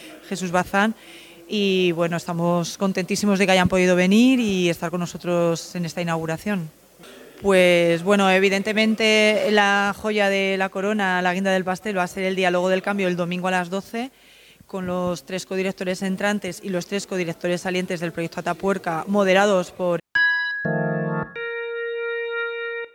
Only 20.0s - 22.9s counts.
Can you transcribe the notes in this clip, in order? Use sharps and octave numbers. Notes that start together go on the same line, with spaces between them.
B5 G#6
D#3 F3 A3
A#4